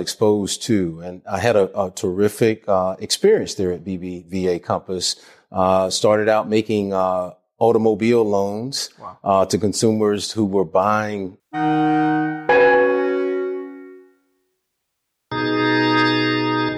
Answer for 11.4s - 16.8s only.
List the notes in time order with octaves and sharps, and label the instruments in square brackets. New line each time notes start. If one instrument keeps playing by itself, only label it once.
[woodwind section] D#3 D#4 F#5
[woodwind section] C#4 F#4 [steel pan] B4 G#5
[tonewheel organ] B2 D#4 G#4 A#5 A6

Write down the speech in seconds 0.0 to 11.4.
exposed to. And I had a, a terrific uh, experience there at BBVA Compass. Uh, started out making uh, automobile loans wow. Uh, to consumers who were buying